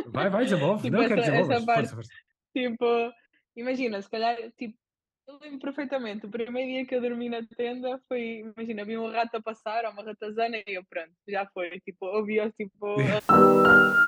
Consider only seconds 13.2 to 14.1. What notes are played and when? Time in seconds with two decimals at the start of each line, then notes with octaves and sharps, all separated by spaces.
13.29 D#3 G3 B3 E6
13.65 F6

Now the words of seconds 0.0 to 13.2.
Vai, vai, desenvolve. tipo, não, essa, quero desenvolver. Força, força. Tipo, imagina, se calhar, tipo, eu lembro perfeitamente, o primeiro dia que eu dormi na tenda foi, imagina, vi um rato a passar, ou uma ratazana, e eu pronto, já foi, tipo, ouvi-os tipo a